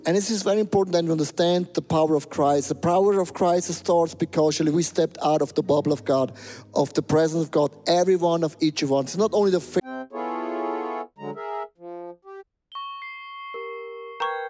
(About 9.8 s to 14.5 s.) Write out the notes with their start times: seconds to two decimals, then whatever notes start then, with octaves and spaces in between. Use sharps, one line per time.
9.84 C3 C4 G5
10.13 B3 E4 F4 G#4 A4 C#5
11.18 D3 F#3 G#3 A#5
11.35 G#4 A#4 E5
11.78 F3
12.25 G4
12.72 C#6 G7
13.02 C7
13.54 G4 A#4
14.20 A#4 B4 G5 A#5 C#6 G6 G#6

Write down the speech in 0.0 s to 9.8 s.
And this is very important that we understand the power of Christ. The power of Christ starts because actually we stepped out of the bubble of God, of the presence of God, every one of each of us. It's not only the